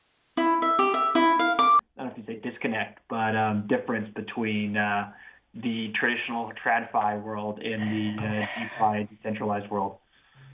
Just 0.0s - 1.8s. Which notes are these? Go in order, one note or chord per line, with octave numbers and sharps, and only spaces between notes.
E4
E5
G4
E5
E4
F5
D6